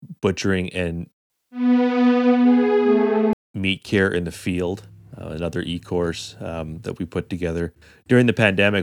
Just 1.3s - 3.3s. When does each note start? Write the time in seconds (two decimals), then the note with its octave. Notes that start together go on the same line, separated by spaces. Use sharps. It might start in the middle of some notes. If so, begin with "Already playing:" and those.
1.51 B3
2.42 G#4
2.81 A3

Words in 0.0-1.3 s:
butchering and